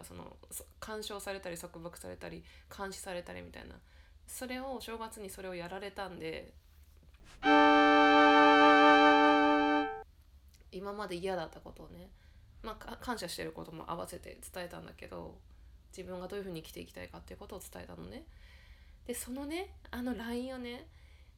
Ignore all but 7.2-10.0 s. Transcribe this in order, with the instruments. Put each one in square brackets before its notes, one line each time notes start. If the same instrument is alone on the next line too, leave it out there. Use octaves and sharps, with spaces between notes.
[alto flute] D4 [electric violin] A4 G5